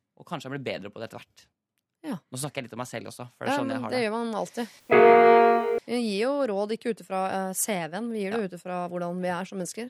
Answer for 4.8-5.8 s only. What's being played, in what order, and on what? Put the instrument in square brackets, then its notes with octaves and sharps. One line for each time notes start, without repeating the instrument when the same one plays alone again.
[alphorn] A#3 [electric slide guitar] F#4 G#4 E5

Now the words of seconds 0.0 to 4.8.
Og kanskje han blir bedre på det etter hvert. Ja. Nå snakker jeg litt om meg selv også, for det er sånn ja, jeg har det det. gjør man alltid.